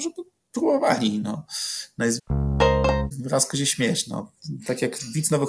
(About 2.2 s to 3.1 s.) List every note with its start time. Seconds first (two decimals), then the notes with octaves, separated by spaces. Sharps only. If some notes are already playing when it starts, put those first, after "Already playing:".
2.30 C#2
2.60 A#4 C5 D#5
2.84 C5 A#5